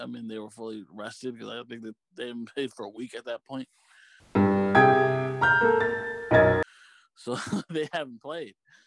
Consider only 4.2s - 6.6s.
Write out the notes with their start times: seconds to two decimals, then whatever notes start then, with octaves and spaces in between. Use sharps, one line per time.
4.35 G2
4.75 C3 G#4 G5 D#6 G#6
5.41 A#5 F6 G6
5.61 A#3 A4
5.80 A6
6.31 B1 F#2 A#4 D#5 G#6 A6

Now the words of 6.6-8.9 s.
so they haven't played.